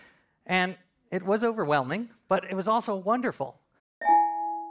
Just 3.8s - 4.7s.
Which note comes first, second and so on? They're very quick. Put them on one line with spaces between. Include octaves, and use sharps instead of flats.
E5 G#5 E4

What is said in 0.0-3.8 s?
And it was overwhelming, but it was also wonderful